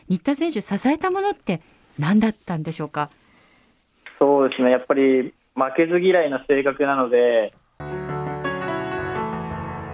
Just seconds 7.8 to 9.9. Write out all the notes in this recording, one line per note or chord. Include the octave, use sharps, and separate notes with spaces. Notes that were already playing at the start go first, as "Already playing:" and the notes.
Already playing: D2 F#4
F#3
D3
D3
F#3 C#4 C#5
B2 F#4
E4
B2
F#4
F#1
E3 A3 A4
E2
F#1